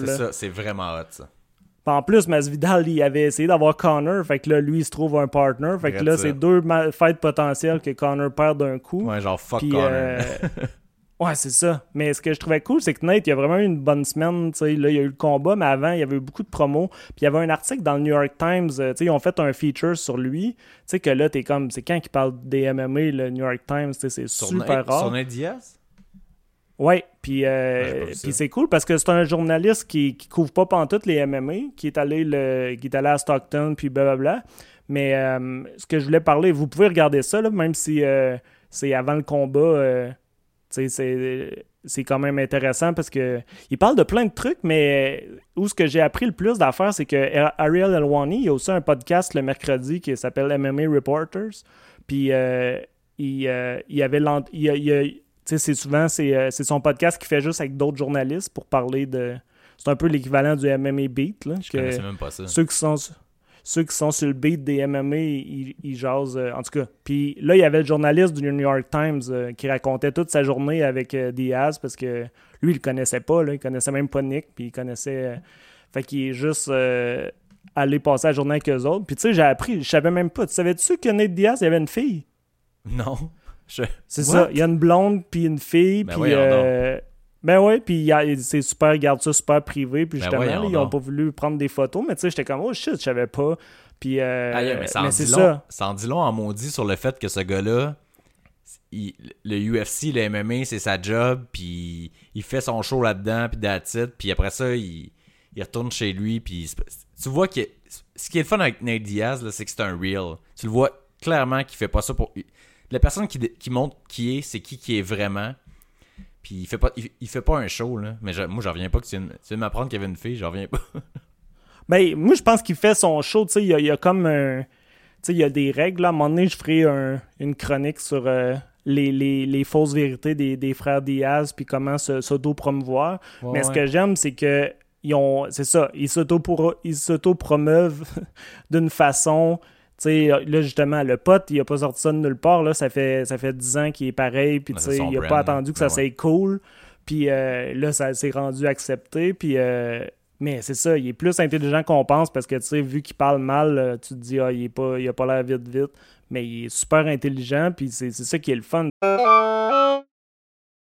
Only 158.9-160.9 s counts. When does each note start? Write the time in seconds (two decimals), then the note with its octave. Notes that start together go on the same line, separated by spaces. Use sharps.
159.02 G3
159.18 B3
159.25 A3 D6
159.70 C#4 E6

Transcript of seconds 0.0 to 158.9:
C'est ça, c'est vraiment hot ça. Puis en plus, Masvidal, il avait essayé d'avoir Connor. Fait que là, lui, il se trouve un partner. Fait que là, c'est deux fights potentielles que Connor perd d'un coup. Ouais, genre fuck Puis, Connor. euh, ouais, c'est ça. Mais ce que je trouvais cool, c'est que Nate, il a vraiment eu une bonne semaine. tu sais. Là, il y a eu le combat, mais avant, il y avait eu beaucoup de promos. Puis il y avait un article dans le New York Times. euh, ils ont fait un feature sur lui. Tu sais que là, t'es comme. C'est quand qu'ils parlent des MMA, le New York Times, c'est sur super Nate- rare. Sur Nate Diaz? Ouais, puis euh, puis c'est cool parce que c'est un journaliste qui, qui couvre pas pantoute les MMA, qui est allé le, qui est allé à Stockton puis blablabla. Mais euh, ce que je voulais parler, vous pouvez regarder ça là, même si euh, c'est avant le combat, c'est c'est quand même intéressant parce que il parle de plein de trucs, mais où ce que j'ai appris le plus d'affaires, c'est que Ariel Elwani, il y a aussi un podcast le mercredi qui s'appelle MMA Reporters. Puis euh, il, euh, il avait il, il c'est souvent c'est euh, c'est son podcast qu'il fait juste avec d'autres journalistes pour parler de c'est un peu l'équivalent du MMA Beat là, Je que même pas ça. ceux qui sont ceux qui sont sur le beat des MMA ils, ils jasent euh, en tout cas puis là il y avait le journaliste du New York Times euh, qui racontait toute sa journée avec euh, Diaz parce que lui il le connaissait pas là, il connaissait même pas Nick puis il connaissait fait qu'il est juste allé passer la journée avec eux autres puis tu sais j'ai appris je savais même pas tu savais-tu que Nate Diaz il avait une fille? Non. Je... c'est ça. Il y a une blonde puis une fille. Ben puis euh, ben ouais, puis il y a- c'est super, ils gardent ça super privé. Puis Ben justement, là, ils ont pas voulu prendre des photos. Mais tu sais, j'étais comme, oh shit, je savais pas. Puis, euh, Aïe, mais c'est dit long. ça. Ça en dit long en maudit sur le fait que ce gars-là, il- le UFC, le MMA, c'est sa job, puis il fait son show là-dedans, puis it, puis après ça, il, il retourne chez lui, puis tu vois que ce qui est le fun avec Nate Diaz, c'est que c'est un real. Tu le vois clairement qu'il fait pas ça pour... La personne qui, qui montre qui est, c'est qui qui est vraiment. Puis il fait pas il, il fait pas un show là, mais je- moi j'en reviens pas que tu viens, tu viens de m'apprendre qu'il y avait une fille, j'en reviens pas. Ben, moi, je pense qu'il fait son show. Tu sais, il y a, il y a comme un. Tu sais, il y a des règles. Là. À un moment donné, je ferai un- une chronique sur euh, les, les, les fausses vérités des, des frères Diaz, puis comment se- s'auto-promouvoir. Ouais, Mais ce ouais. que j'aime, c'est que ils ont, c'est ça, ils s'auto- ils s'auto-promeuvent d'une façon. Tu sais, là, justement, le pote, il a pas sorti ça de nulle part. Là, ça fait, ça fait 10 ans qu'il est pareil. Puis, tu sais, il a brand, pas attendu que ça ben ouais. soit cool. Puis euh, là, ça s'est rendu accepté. Puis, euh, mais c'est ça, il est plus intelligent qu'on pense parce que, tu sais, vu qu'il parle mal, euh, tu te dis, ah, il, est pas, il a pas l'air vite, vite. Mais il est super intelligent. Puis c'est c'est ça qui est le fun.